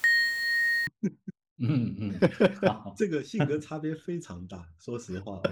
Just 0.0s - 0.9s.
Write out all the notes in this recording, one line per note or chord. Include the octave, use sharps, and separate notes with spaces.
A#6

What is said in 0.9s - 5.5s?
嗯嗯，这个性格差别非常大，说实话。